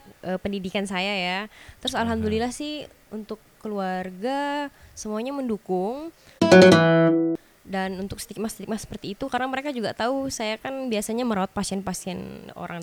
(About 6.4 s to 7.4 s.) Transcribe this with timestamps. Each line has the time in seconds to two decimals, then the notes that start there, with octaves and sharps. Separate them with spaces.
6.41 E4
6.52 F#3
6.62 F#3
6.72 E3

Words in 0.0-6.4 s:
eh, pendidikan saya ya. Terus alhamdulillah sih untuk keluarga semuanya mendukung